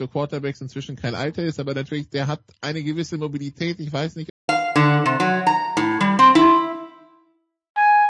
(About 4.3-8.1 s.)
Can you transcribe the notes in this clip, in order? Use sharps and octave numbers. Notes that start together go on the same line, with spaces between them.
F5
D3
C3
F#3
A#5
A2
G3
C4
E4
G#5